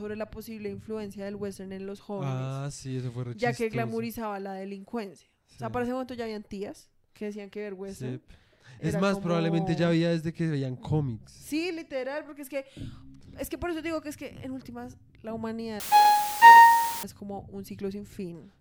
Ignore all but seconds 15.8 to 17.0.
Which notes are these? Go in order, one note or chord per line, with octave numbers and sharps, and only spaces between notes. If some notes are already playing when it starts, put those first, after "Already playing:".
G#5
A#5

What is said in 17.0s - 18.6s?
es como un ciclo sin fin.